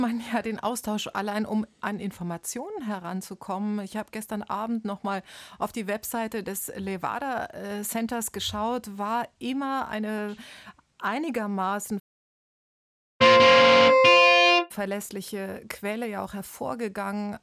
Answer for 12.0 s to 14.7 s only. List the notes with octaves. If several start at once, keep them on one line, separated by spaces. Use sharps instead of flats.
A#3 F4 C5
A#3 C#4
F4